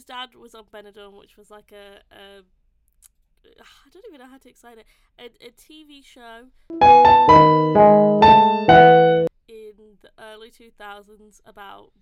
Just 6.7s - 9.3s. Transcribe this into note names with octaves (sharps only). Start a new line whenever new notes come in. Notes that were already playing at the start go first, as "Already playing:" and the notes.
Already playing: E4
B3 G#5
A5
D#3 B5
G#3
A3 A5
E3 F#5